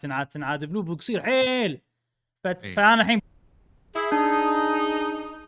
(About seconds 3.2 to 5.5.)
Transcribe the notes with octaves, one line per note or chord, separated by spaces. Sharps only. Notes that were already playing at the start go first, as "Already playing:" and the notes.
E4 G#4
D4 D#4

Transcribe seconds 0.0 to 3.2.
تنعاد تنعاد بلوب قصير حيل فت... إيه. فأنا الحين